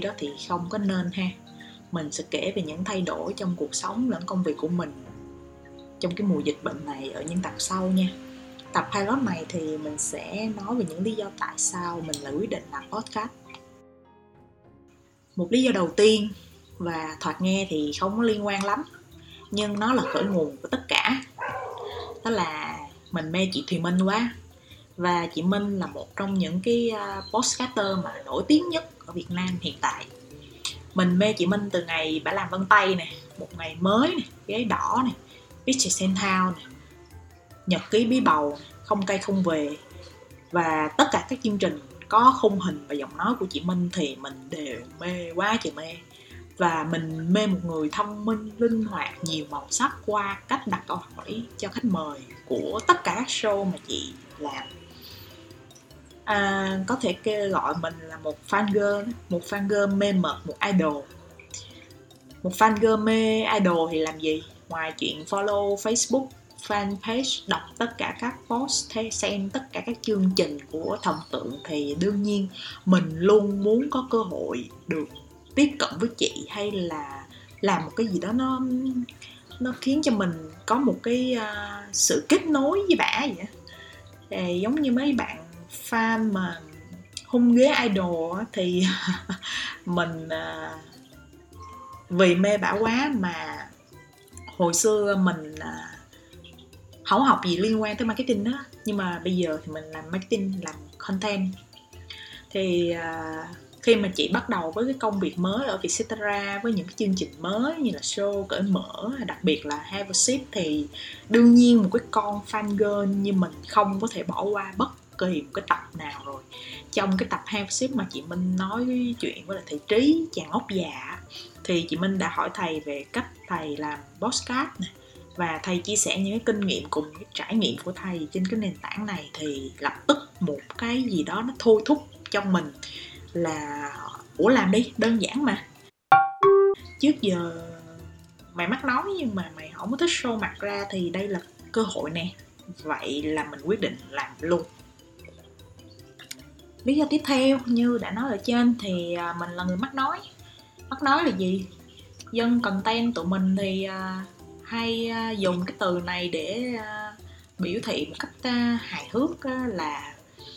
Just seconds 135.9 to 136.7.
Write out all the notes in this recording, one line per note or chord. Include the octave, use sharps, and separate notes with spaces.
G5 C#6 F6
G4 C#6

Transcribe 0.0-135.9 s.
đó thì không có nên ha. Mình sẽ kể về những thay đổi trong cuộc sống lẫn công việc của mình trong cái mùa dịch bệnh này ở những tập sau nha tập pilot này thì mình sẽ nói về những lý do tại sao mình lại quyết định làm podcast. Một lý do đầu tiên và thoạt nghe thì không có liên quan lắm, nhưng nó là khởi nguồn của tất cả. Đó là mình mê chị Thùy Minh quá. Và chị Minh là một trong những cái postcaster podcaster mà nổi tiếng nhất ở Việt Nam hiện tại. Mình mê chị Minh từ ngày bà làm vân tay nè, một ngày mới nè, ghế đỏ nè, Beach in Town nè, nhật ký bí bầu không cay không về. Và tất cả các chương trình có khung hình và giọng nói của chị Minh thì mình đều mê quá trời mê. Và mình mê một người thông minh linh hoạt nhiều màu sắc qua cách đặt câu hỏi cho khách mời của tất cả các show mà chị làm. À, có thể kêu gọi mình là một fan girl một fan girl mê mệt một idol. Một fan girl mê idol thì làm gì? Ngoài chuyện follow facebook fanpage đọc tất cả các post hay xem tất cả các chương trình của thần tượng thì đương nhiên mình luôn muốn có cơ hội được tiếp cận với chị hay là làm một cái gì đó nó nó khiến cho mình có một cái uh, sự kết nối với bả vậy thì giống như mấy bạn fan mà hung ghế idol thì mình uh, vì mê bả quá mà hồi xưa mình uh, không học gì liên quan tới marketing đó. Nhưng mà bây giờ thì mình làm marketing làm content. Thì uh, khi mà chị bắt đầu với cái công việc mới ở Vietcetera với những cái chương trình mới như là show cởi mở đặc biệt là Have a Sip thì đương nhiên một cái con fan girl như mình không có thể bỏ qua bất kỳ một cái tập nào rồi. Trong cái tập Have a Sip mà chị Minh nói chuyện với là thầy Trí chàng ốc già thì chị Minh đã hỏi thầy về cách thầy làm postcard này và thầy chia sẻ những cái kinh nghiệm cùng cái trải nghiệm của thầy trên cái nền tảng này thì lập tức một cái gì đó nó thôi thúc trong mình là, ủa làm đi, đơn giản mà.